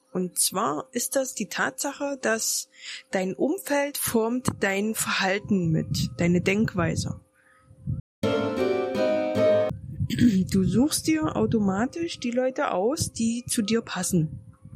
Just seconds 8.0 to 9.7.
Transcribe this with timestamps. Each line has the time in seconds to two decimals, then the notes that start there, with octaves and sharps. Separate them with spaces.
8.23 A#3 C#4 D4 A4 C5 E5
8.57 C4 F#4 G4 D5
8.95 B3 C4 D#4
9.35 C3 B3 A4 D#5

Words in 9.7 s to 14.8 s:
Du suchst dir automatisch die Leute aus, die zu dir passen.